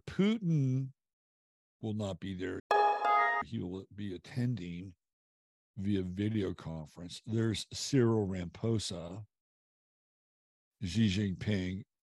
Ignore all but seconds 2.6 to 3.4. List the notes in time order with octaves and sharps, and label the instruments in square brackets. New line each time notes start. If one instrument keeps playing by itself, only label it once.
[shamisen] G#4 G#5
[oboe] G#4 [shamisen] F5
[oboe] A#5